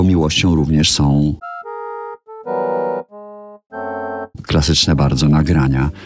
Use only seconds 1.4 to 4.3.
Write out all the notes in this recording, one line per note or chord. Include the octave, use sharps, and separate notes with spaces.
F5 E6 F6
G#4 A#4
A4
E3 F#3 G3 B3 A#4 B4
G#3
F#2 F#3 A3 C4 A4 G6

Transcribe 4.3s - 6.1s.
klasyczne bardzo nagrania